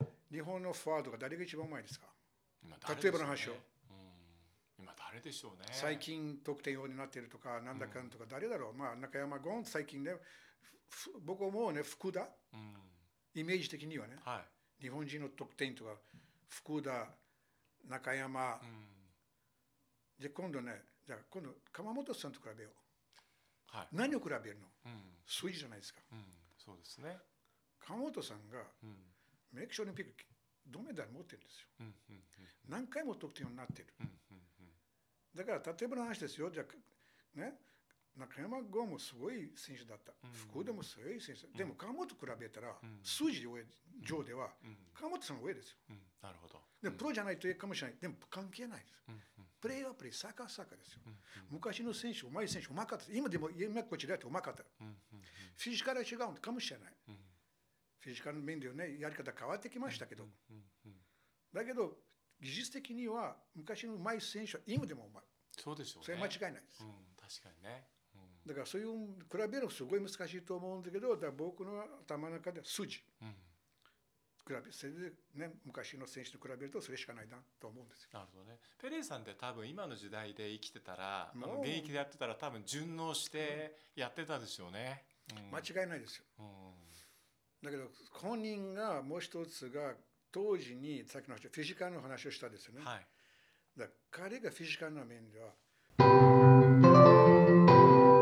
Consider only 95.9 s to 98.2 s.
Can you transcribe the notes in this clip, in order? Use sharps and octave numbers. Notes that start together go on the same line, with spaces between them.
C3 G4 B4
C3
C3
C3
F3 C5
D5
F3 A4 C5
F3
F3
C3 G4 B4
C3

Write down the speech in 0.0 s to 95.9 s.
日本のフォワードが誰が一番うまいですか？例えばの話を。今誰でしょうね。最近得点王になっているとかなんだかんとか誰だろう。まあ中山ゴン最近ねふ僕はもうね福田。うん。イメージ的にはね。はい。日本人の得点とか福田中山。うん。で今度ねじゃあ今度鎌本さんと比べよう。はい。何を比べるの？うん。数字じゃないですか。うん。そうですね。鎌本さんがうんメキシコオリンピック銅メダル持ってるんですよ。うんうん何回も得点王になってる。うんうんうん。だから例えばの話ですよ。じゃあね中山剛もすごい選手だった、福田もすごい選手でも川本と比べたら、数字上上では、川本さんの上ですよ。うん。なるほど。でプロじゃないといいかもしれない。でも関係ないです、プレーはプレーサッカーはサッカーですよ、昔の選手うまい選手うまかった。今でも今こちらってうまかった、フィジカルは違うのかもしれない、ジカルの面ではねやり方変わってきましたけど、だけど技術的には昔のうまい選手は今でもうまい。そうでしょうね。それは間違いないです、うん確かにね。うん。だからそういう比べるのすごい難しいと思うんだけどだから僕の頭の中では数字うん。比べそれで、ね、昔の選手と比べるとそれしかないなと思うんですよ。なるほどね。ペレーさんって多分今の時代で生きてたら、現役でやってたら多分順応してやってたでしょうね。うん。間違いないですよ。うんだけど本人がもう一つが当時にさっきの話フィジカルの話をしたんですよね。はい。だ彼がフィジカルな面では